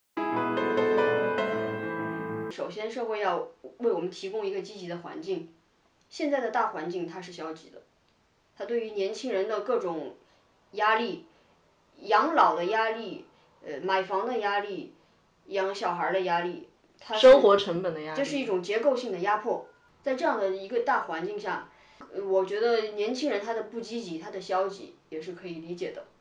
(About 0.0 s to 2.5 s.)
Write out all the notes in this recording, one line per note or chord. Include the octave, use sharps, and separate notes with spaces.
G#3 E4 G#4
B2 G#4 B4
G#3
A4 C5
B2
B2 A4 C5
G#3
B4 D5
B2
G#3
A3 C5 E5
A2
A2
E3
A2
A3
A2